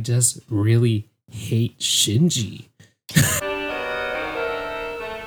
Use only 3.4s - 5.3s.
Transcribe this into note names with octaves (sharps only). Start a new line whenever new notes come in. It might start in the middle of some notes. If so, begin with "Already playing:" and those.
G3 D4
B3 F#4 A#4 C#5 D#5
F#2 D3 D#3 C5
D4 E4 A4 A#4
A3